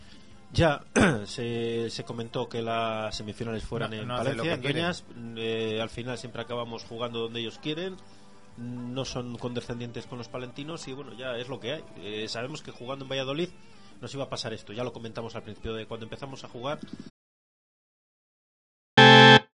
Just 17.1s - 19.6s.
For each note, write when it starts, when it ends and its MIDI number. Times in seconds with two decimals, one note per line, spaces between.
18.98 19.37 48
18.98 19.37 57
18.98 19.37 69
18.98 19.37 79
18.98 19.37 80